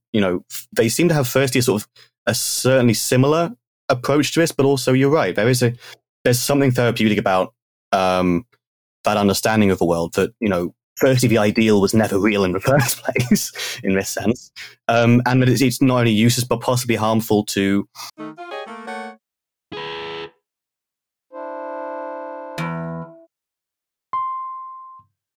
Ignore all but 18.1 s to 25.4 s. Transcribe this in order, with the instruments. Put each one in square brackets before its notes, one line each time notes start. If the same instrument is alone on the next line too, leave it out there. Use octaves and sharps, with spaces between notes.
[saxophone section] D#3 A3 D#4
F4
G4 G#4 C#5 D#5
A3 A#3
A3 A#3 C#5 F#5
[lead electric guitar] G#4 B4
[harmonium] D4 E4 C5
[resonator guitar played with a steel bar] E2
[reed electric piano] C6